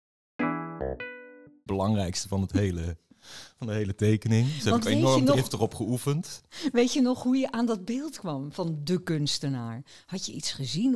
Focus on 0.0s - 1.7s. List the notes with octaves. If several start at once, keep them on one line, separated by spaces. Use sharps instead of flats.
E3 B3 D4 E4 G#4
C2
B4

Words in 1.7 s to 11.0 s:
belangrijkste van, het hele, van de hele tekening. Dus daar Want heb ik weet je enorm nog- driftig op geoefend. Weet je nog hoe je aan dat beeld kwam van de kunstenaar? Had je iets gezien